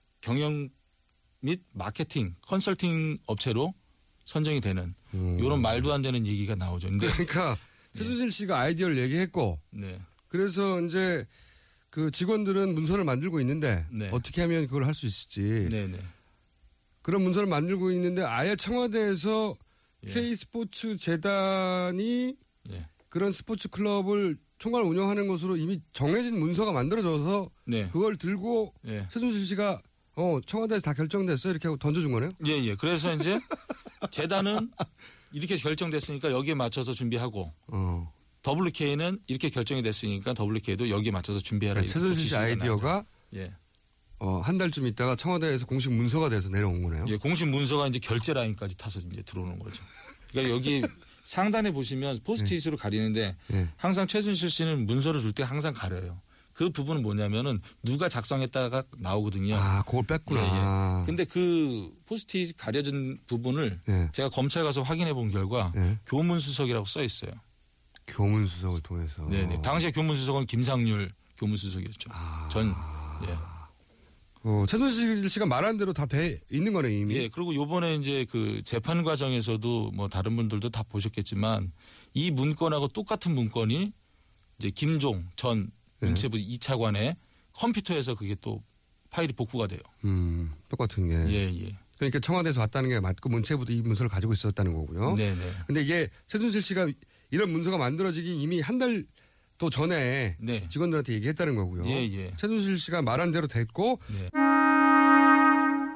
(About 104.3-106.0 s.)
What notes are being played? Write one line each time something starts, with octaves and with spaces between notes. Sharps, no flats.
C#4 D#4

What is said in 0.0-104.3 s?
경영 및 마케팅 컨설팅 업체로 선정이 되는 음. 이런 말도 안 되는 얘기가 나오죠. 근데 그러니까 최순실 씨가 아이디어를 얘기했고 네. 그래서 이제 그 직원들은 문서를 만들고 있는데 네. 어떻게 하면 그걸 할 수 있을지 네, 네. 그런 문서를 만들고 있는데 아예 청와대에서 예. K 스포츠 재단이 예. 그런 스포츠 클럽을 총괄 운영하는 것으로 이미 정해진 문서가 만들어져서 네. 그걸 들고 예. 최순실 씨가 어 청와대에서 다 결정됐어 이렇게 하고 던져준 거네요. 예, 예. 그래서 이제 재단은 이렇게 결정됐으니까 여기에 맞춰서 준비하고 어. WK는 이렇게 결정이 됐으니까 WK도 여기에 맞춰서. 이렇게 또 최순실 씨 아이디어가. 예. 어, 한 달쯤 있다가 청와대에서 공식 문서가 돼서 내려온 거네요. 예, 공식 문서가 이제 결제 라인까지 타서 이제 들어오는 거죠. 그러니까 여기 상단에 보시면 포스트잇으로 가리는데 예. 항상 최순실 씨는 문서를 줄 때 항상 가려요. 그 부분은 뭐냐면은 누가 작성했다가 나오거든요. 아, 그걸 뺐구나. 예, 예. 근데 그 포스트잇 가려진 부분을 예. 제가 검찰 가서 확인해 본 결과 예. 교문수석이라고 써 있어요. 교문수석을 통해서. 네네. 당시에 교문수석은 김상률 교문수석이었죠. 아. 전, 예. 어, 최순실 씨가 말한 대로 다 돼 있는 거네 이미. 예, 그리고 요번에 이제 그 재판 과정에서도 뭐 다른 분들도 다 보셨겠지만 이 문건하고 똑같은 문건이 이제 김종 전 네. 문체부 2차관의 컴퓨터에서 그게 또 파일이 복구가 돼요. 음, 똑같은 게. 예, 예. 그러니까 청와대에서 왔다는 게 맞고 문체부도 이 문서를 가지고 있었다는 거고요. 네, 네. 근데 이게 최순실 씨가 이런 문서가 만들어지기 이미 한 달 또 전에 네. 직원들한테 얘기했다는 거고요. 예, 예. 최순실 씨가 말한 대로 됐고 예.